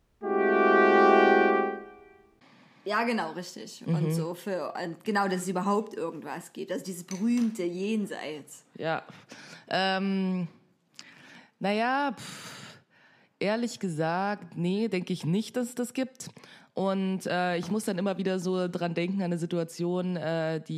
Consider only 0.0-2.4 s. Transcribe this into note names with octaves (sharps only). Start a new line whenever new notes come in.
G#3 A3 C4 E4 F#4 G4